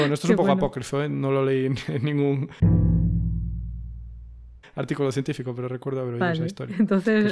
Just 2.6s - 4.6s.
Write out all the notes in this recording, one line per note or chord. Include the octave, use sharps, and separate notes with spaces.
A#1 G2 E3 F3